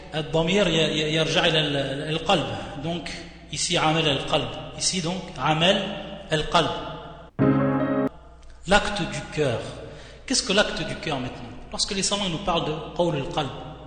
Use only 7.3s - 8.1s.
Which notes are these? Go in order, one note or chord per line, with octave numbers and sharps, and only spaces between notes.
C#2 C#3 G#3 C4 D#4
C#5
D#5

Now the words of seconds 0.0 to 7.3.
الضمير يرجع إلى القلب donc ici عمل القلب ici donc عمل القلب